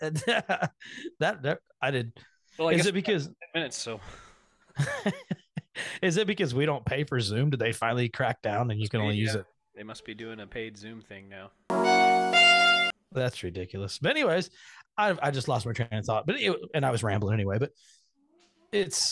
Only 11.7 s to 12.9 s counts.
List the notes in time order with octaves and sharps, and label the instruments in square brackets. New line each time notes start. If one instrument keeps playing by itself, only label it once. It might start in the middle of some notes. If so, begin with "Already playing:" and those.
Already playing: [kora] F#3 A#3 C#4 E4
[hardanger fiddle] F#5
F5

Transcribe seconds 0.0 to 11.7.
that, that I did. Well, I is it because minutes? So is it because we don't pay for Zoom? Did they finally crack down and you can only use uh, it? They must be doing a paid Zoom thing now.